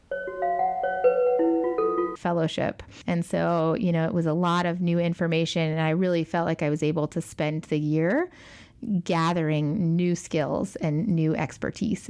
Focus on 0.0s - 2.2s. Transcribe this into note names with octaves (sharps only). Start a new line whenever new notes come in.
C#5
F#4
F5
F#5
C#5
B4
F#5
E4
F4
A4
F4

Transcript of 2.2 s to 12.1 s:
fellowship. And so, you know, it was a lot of new information. And I really felt like I was able to spend the year gathering new skills and new expertise.